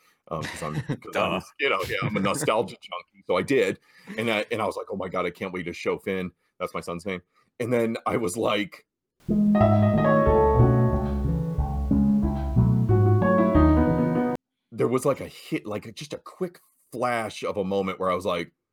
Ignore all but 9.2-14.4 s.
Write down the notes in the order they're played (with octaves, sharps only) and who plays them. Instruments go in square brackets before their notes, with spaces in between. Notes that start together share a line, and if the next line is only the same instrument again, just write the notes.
[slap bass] E3 G#3
[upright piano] D#5
[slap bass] G#2 [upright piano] E5
[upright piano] D#5
[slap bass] D#3 A3 [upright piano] D#5
[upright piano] C#5
[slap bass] C#2 [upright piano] A4
[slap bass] B2 A3 C#4 [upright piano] F#4
[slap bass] C#2
C#3 E3
C#2
C#3 G#3 C#4
[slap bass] C#2 [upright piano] E4
[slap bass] B2 F#3 A3
[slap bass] G#2 [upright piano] F#4
[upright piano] F#4
[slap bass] F#3 A3 [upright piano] C#5
[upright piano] E4
[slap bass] D#2 [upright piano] D#4
[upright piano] B3
[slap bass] C#3 E3
[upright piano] B3
B3